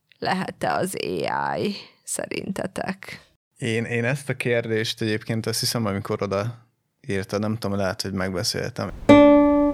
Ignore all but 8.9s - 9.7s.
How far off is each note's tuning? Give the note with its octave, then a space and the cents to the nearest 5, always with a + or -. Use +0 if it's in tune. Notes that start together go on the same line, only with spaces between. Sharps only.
D4 -20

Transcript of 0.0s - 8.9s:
lehet-e az AI szerintetek? Én, én ezt a kérdést egyébként azt hiszem, amikor oda írta, nem tudom, lehet, hogy megbeszéltem.